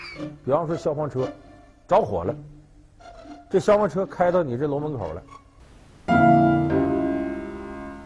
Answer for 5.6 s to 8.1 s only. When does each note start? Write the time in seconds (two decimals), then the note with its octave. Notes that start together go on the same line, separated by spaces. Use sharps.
6.08 F2 A#2 D3 E4 F5
6.70 C#2 G3 E4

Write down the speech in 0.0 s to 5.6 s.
比方说消防车着火了，这消防车开到你这楼门口了，